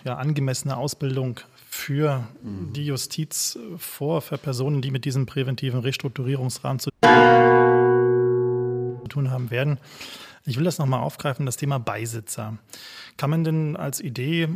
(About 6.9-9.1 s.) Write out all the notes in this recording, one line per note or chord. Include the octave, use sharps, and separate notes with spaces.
B2 A#3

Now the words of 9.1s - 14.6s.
tun haben werden. Ich will das nochmal aufgreifen, das Thema Beisitzer. Kann man denn als Idee,